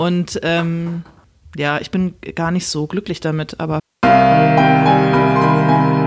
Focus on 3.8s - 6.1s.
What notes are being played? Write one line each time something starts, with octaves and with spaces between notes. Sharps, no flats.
C2 F5
D#3
C3 G5
G3 G#5
C2 B5
C6
D#3 B5
C3 G#5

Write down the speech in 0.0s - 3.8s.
Und ähm, ja, ich bin gar nicht so glücklich damit, aber